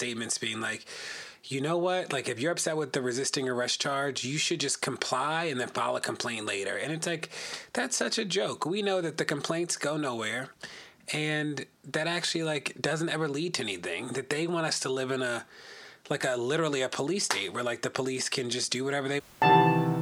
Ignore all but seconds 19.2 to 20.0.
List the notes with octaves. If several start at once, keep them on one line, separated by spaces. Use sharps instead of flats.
C3 D#3 E3 F#5 A5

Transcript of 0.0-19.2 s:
statements being like, you know what? Like, if you're upset with the resisting arrest charge, you should just comply and then file a complaint later. And it's like, that's such a joke. We know that the complaints go nowhere, and that actually like doesn't ever lead to anything. That they want us to live in a like a literally a police state where like the police can just do whatever they